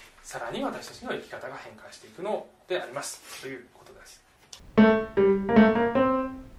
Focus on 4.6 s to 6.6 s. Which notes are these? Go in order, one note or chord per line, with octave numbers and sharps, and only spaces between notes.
A3
G3
A#3
A3
A#3
C4